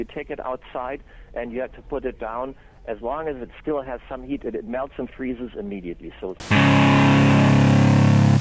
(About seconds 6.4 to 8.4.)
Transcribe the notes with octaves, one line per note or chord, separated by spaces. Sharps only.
G#2 C#3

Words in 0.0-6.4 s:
take it outside, and you have to put it down. As long as it still has some heat, it, it melts and freezes immediately. So